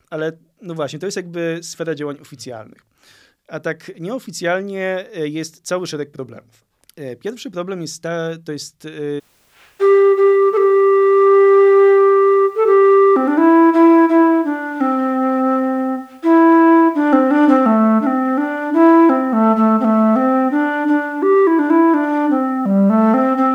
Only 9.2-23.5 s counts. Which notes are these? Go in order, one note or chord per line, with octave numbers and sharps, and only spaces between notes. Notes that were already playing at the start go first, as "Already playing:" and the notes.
G4
G4
A4
G4
A4
G4
C4
D4
E4
E4
E4
D4
C4
E4
D4
C4
D4
C4
A3
D4
C4
D4
E4
C4
A3
A3
C4
A3
C4
D4
D4
G4
E4
D4
E4
D4
C4
G3
A3
C4
C4